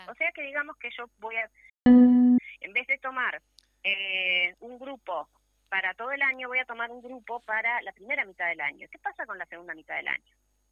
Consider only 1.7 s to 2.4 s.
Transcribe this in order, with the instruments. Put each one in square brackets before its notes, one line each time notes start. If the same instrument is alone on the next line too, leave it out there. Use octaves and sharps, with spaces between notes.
[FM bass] B3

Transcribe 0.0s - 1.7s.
Claro. O sea que digamos que yo voy a,